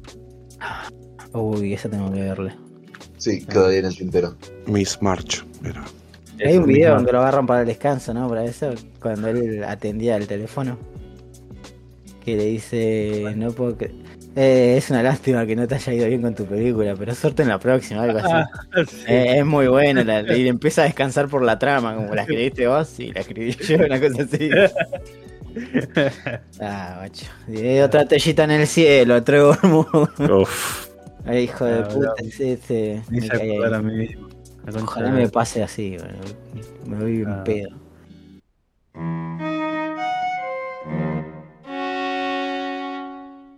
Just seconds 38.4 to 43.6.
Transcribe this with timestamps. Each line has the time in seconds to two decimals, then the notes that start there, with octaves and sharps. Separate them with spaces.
38.96 E2
39.42 D#4
39.98 F#5
40.39 C5
40.86 D#2 F3
41.67 C#4 F#4